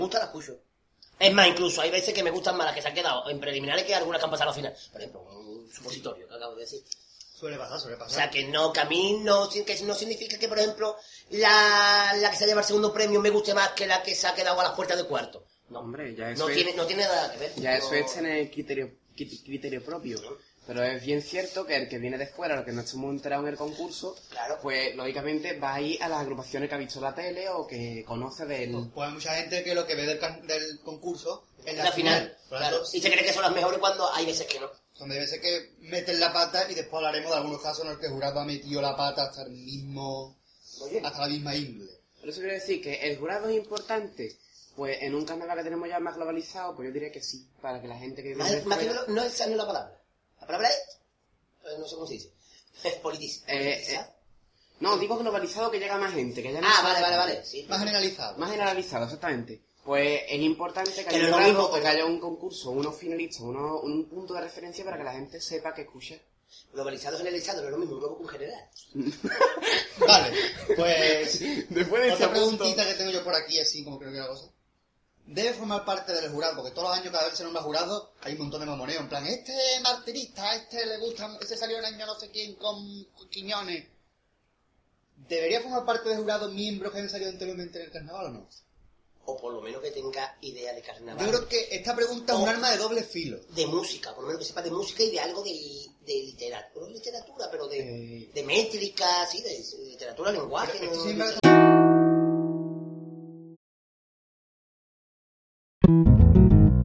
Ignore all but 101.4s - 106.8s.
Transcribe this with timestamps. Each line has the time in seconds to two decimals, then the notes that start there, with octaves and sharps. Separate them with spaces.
101.43 E3 D#4 F#4
105.84 E3 F#3
106.06 C2 G#2 B2
106.18 A1 E2 A2
106.35 C2 A2 F#3
106.50 F#1 G#2 D#3
106.67 B1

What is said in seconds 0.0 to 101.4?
gusta, la escucho. Es más, incluso hay veces que me gustan más las que se han quedado en preliminares que algunas que han pasado a la final. Por ejemplo, un supositorio que acabo de decir. suele pasar, suele O pasar. sea, que no, que a mí no, que no significa que, por ejemplo, la, la que se lleva el segundo premio me guste más que la que se ha quedado a las puertas del cuarto. No, Hombre, ya eso no, es... tiene, no tiene nada que ver. Ya eso No- es tener criterio, cri- criterio propio. Pero es bien cierto que el que viene de fuera, lo que no estamos enterados en el concurso, Claro. pues lógicamente va a ir a las agrupaciones que ha visto en la tele o que conoce del... Pues hay mucha gente que lo que ve del, can- del concurso es la, final. Claro. tanto, Y se cree que son las mejores cuando hay veces que no. Donde debe ser que meten la pata y después hablaremos de algunos casos en los que el jurado ha metido la pata hasta el mismo, Oye, hasta la misma índole. Por eso quiero decir que el jurado es importante. Pues en un carnaval que tenemos ya más globalizado, pues yo diría que sí, para que la gente que viene más, que no, no es esa no es la palabra. La palabra es. eh, No sé cómo se dice. Politiz. Eh, eh, No, digo globalizado que llega más gente, que ya no ah, vale, vale, vale. Sí. Más generalizado. Más generalizado, exactamente. Pues es importante que, haya, no es mismo, que pero- haya un concurso, unos finalistas, uno, un punto de referencia para que la gente sepa que escucha. Globalizado, generalizado, no es lo mismo, luego un general. Vale, pues Después de otra este punto- preguntita que tengo yo por aquí, así como creo que es la cosa. Debe formar parte del jurado, porque todos los años cada vez que se nombra jurado hay un montón de mamoneo, en plan, este es martirista, este le gusta, este salió el año no sé quién con Quiñones. ¿Debería formar parte del jurado miembros que han salido anteriormente en el carnaval o no? O por lo menos que tenga idea de carnaval. Yo creo que esta pregunta es un arma de doble filo. de música, por lo menos que sepa de música y de algo de, de literatura, no de literatura, pero de, Eh. de métrica, sí, de, de literatura, lenguaje. Pero no- siempre esta